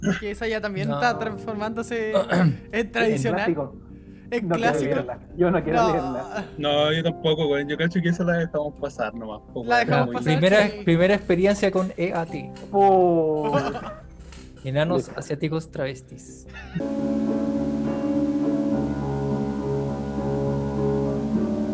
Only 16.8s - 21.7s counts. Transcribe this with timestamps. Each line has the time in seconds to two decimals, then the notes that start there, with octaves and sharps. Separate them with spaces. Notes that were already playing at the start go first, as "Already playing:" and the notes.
Already playing: D2 D3 A3 C#4 E4
16.98 D2
17.27 D3 A3 C#4 E4
17.56 D2
17.85 D3 A3 C#4 E4
18.14 D2
18.43 D3 A3 C#4 E4
18.72 C#2
19.01 C#3 G#3 C#4
19.31 C#2
19.59 C#3 G#3 C#4
19.88 C#2
20.18 C#3 G#3 C#4
20.46 C#2
20.75 C#3 G#3 C#4
21.05 A1
21.33 G#2 F#3 A3 D4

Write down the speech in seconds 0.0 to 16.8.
Que esa ya también no. está transformándose en tradicional. En en No clásico. Yo no quiero No, leerla. No, yo tampoco, weón. Yo cacho que esa la dejamos pasar nomás. po, La dejamos pasar. Primera, sí. primera experiencia con EAT. Oh, Enanos asiáticos travestis.